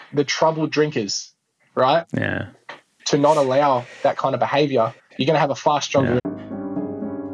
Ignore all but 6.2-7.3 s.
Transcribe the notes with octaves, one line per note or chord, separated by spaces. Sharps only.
G#1
G2 G3 C#4
G#1 G#4
G2 G3 C#4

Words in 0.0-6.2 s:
the troubled drinkers, right, Yeah. To not allow that kind of behavior, you're going to have a far stronger Yeah.